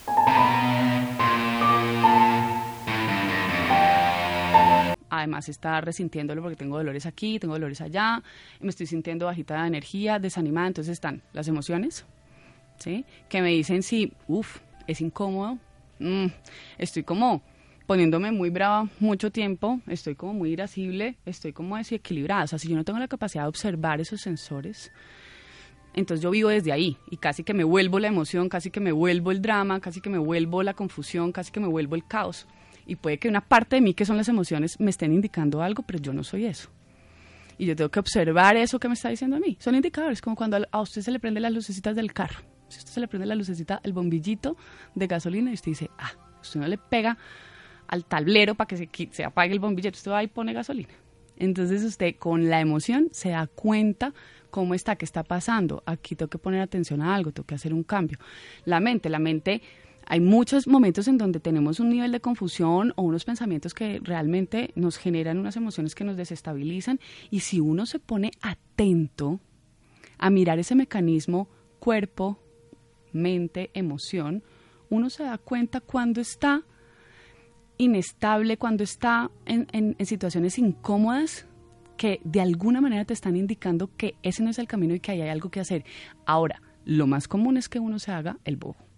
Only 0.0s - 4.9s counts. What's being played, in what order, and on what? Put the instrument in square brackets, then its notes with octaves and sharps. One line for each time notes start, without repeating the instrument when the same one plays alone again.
[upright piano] G#5
A5
[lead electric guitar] C3 [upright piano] A#5
[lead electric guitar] B2 [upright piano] B5
[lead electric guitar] A#2 [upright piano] C6
[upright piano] D6
A5
[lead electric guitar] A2
G2
F#2
F2
E2
[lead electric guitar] F2 [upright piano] G5
[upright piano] A5